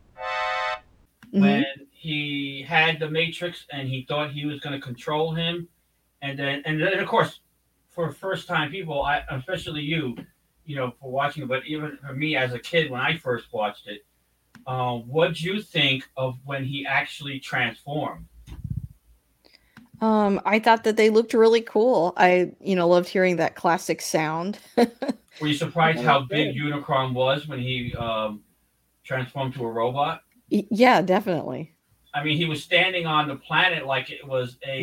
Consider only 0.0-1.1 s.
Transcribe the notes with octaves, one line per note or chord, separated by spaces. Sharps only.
C5 D#5 E5 F#5 A5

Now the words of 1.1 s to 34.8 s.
Mhm. when he had the Matrix and he thought he was going to control him, and then and then of course, for first time people, I especially you, you know, for watching it, but even for me as a kid when I first watched it, uh, what do you think of when he actually transformed? Um, I thought that they looked really cool. I, you know, loved hearing that classic sound. Were you surprised how big Unicron was when he um, transformed to a robot? Yeah, definitely. I mean, he was standing on the planet like it was a.